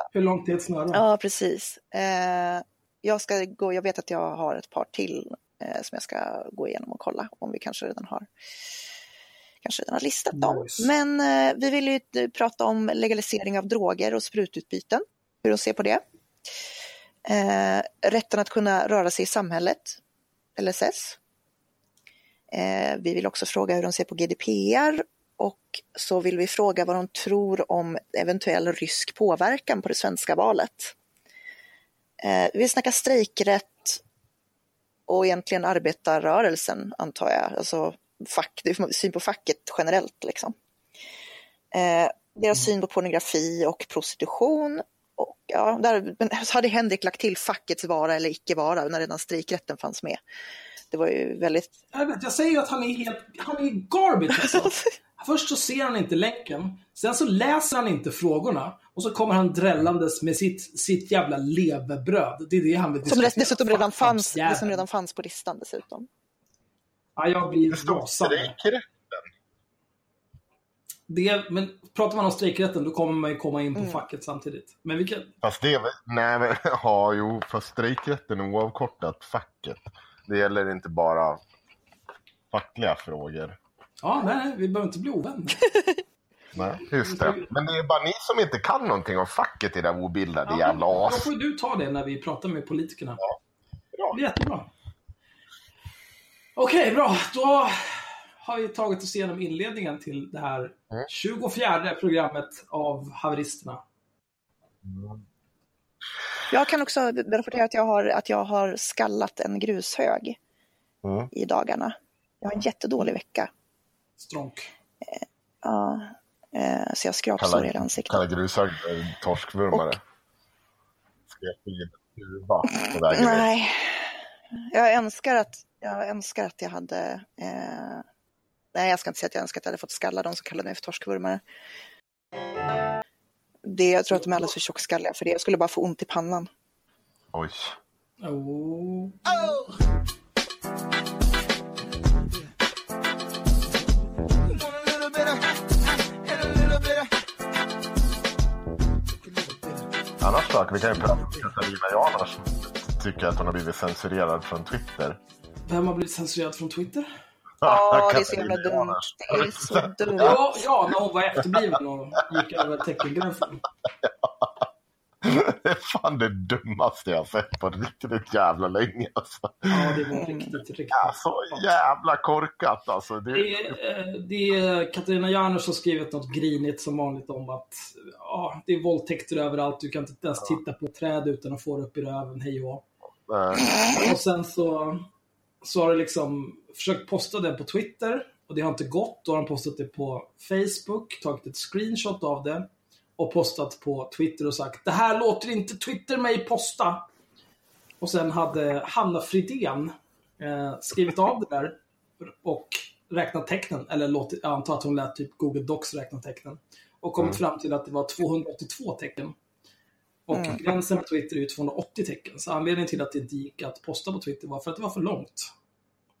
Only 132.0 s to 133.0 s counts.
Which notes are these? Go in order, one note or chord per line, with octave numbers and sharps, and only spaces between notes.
F3 G3 C#5
F2 D3 A4
A3